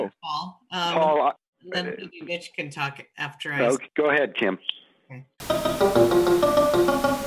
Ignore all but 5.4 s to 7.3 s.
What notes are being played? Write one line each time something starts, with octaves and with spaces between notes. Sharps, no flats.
D#4
D#4
G3
A#2
F3
F3
D4
D4
F3
C#4
C#4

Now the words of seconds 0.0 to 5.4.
do, Paul. Um, Paul, I- Then maybe Mitch can talk after I. Okay, go ahead, Kim. Okay.